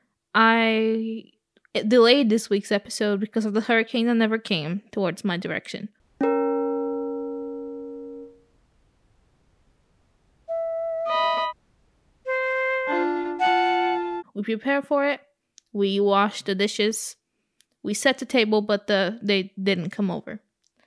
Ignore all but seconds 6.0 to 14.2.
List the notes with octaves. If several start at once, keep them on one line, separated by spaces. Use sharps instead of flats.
C#4 A#4
E5
D#5 B5
C5
D4 F4
F4 F#5 A5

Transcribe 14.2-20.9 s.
We prepared for it. We washed the dishes. We set the table, but the they didn't come over.